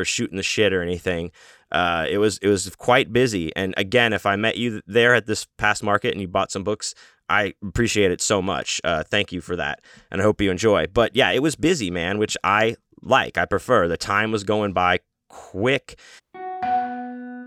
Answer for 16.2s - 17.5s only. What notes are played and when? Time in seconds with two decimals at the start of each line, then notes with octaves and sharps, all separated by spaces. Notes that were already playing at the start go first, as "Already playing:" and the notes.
16.34 F#4
16.63 B3 F#5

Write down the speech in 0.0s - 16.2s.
shooting the shit or anything. Uh, it was it was quite busy, and again, if I met you there at this past market and you bought some books, I appreciate it so much. Uh, thank you for that, and I hope you enjoy. But yeah, it was busy, man, which I like. I prefer. The time was going by quick.